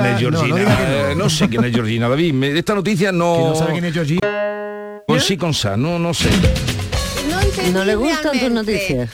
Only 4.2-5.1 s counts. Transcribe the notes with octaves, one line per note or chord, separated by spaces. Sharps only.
G#3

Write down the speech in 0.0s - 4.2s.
es No, Georgina. no no. eh, no sé quién es Georgina, David. Me- esta noticia no. ¿Que no sabe quién es Georgina?